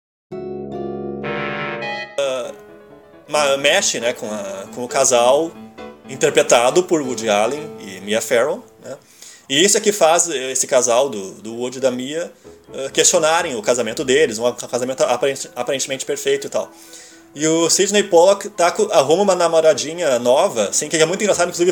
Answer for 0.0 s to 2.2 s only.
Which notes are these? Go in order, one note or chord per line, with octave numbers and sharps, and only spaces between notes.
C#2 F#4 E5
F4 F#4 D5
A#2 D3 D#3
D#5 E5 G#5